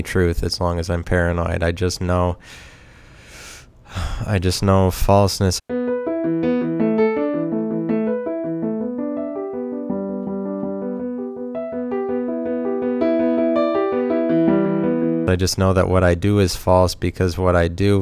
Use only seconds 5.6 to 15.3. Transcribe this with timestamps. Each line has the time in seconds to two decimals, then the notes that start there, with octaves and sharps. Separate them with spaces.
5.69 B3
5.87 B4
6.06 E4
6.24 E3
6.43 B3
6.61 E3
6.80 A3
6.98 A4
7.16 D4
7.34 E3
7.52 A3
7.71 E3
7.89 A3
8.07 B4
8.26 E4
8.44 E3
8.62 A3
8.80 B3
8.98 D4
9.17 E5
9.35 G4
9.53 B3
9.72 D4
9.90 G3
10.09 B3
10.27 G3
10.45 D4
10.63 G3
10.82 B3
10.99 B3
11.18 G4
11.36 B3
11.55 E5
11.72 B3
11.91 G4
12.09 B3
12.28 E4
12.45 B3
12.65 G4
12.82 B3
13.01 E4
13.19 B3
13.37 E4
13.56 D5
13.75 G4
13.92 B3
14.10 E4
14.29 E3
14.48 G3
14.65 E3
14.83 B3
15.02 E3